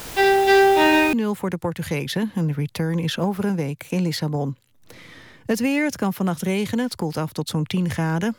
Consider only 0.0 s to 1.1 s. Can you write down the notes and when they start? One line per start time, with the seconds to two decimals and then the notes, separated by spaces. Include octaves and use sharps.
0.17 G4
0.47 G4
0.77 D#4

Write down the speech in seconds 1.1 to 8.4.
voor de Portugezen en de return is over een week in Lissabon. Het weer, het kan vannacht regenen, het koelt af tot zo'n 10 graden.